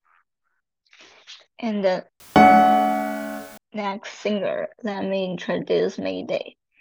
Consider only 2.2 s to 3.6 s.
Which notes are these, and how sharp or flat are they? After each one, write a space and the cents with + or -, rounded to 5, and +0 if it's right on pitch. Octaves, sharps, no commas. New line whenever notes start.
A3 -35 C#4 +40 F#5 +0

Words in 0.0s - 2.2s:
And the